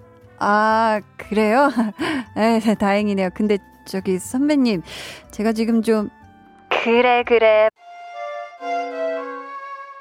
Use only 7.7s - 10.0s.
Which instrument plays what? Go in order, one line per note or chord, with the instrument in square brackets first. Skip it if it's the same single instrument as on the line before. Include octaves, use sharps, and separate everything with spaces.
[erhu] F5
[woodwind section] D5
[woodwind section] C#4 B4 C5 [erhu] F5
[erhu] E5
C#5